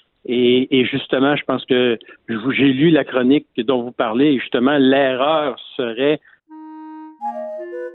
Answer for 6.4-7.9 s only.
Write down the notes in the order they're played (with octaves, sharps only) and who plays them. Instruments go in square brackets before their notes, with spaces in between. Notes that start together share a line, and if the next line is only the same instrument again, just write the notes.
[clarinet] D#4
[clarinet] A#3 [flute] G#5
[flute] D#5
[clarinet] F4
[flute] B4